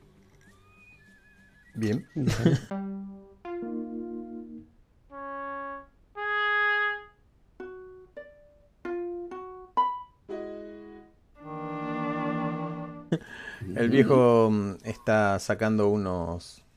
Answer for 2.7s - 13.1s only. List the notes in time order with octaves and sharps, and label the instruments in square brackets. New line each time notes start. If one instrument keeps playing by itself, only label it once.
[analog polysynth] G3
F4
[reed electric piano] A#3 D#4
[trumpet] C#4
G#4
[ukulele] F#4
D5
F4
F#4
B5
[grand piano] G#3 E4 F#4 D#5
[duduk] D#3 [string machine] E3 A#3 [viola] D4